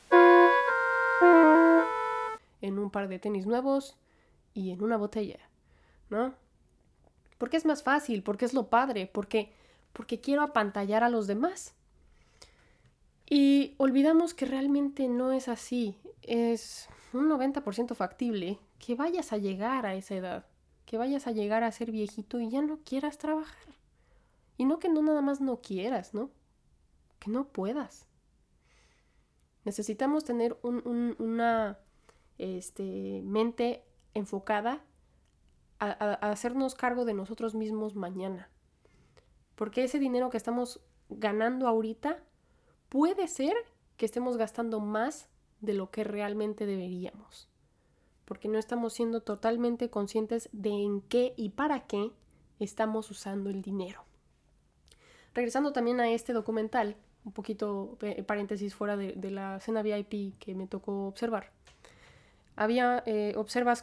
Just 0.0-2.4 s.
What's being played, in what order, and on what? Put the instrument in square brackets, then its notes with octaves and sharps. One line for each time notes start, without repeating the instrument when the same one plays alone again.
[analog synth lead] F4 [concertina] B4 C#5
[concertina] A#4 C5
[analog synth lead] F4
E4
D#4
E4
[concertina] A4 B4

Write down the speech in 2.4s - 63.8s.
en un par de tenis nuevos y en una botella, ¿no? Porque es más fácil, porque es lo padre, porque, porque quiero apantallar a los demás. Y olvidamos que realmente no es así. Es un 90% factible que vayas a llegar a esa edad, que vayas a llegar a ser viejito y ya no quieras trabajar. Y no que no nada más no quieras, ¿no? Que no puedas. Necesitamos tener una este, mente enfocada a, hacernos cargo de nosotros mismos mañana. Porque ese dinero que estamos ganando ahorita puede ser que estemos gastando más de lo que realmente deberíamos. Porque no estamos siendo totalmente conscientes de en qué y para qué estamos usando el dinero. Regresando también a este documental, un poquito paréntesis fuera de, de la cena VIP que me tocó observar había, eh, observas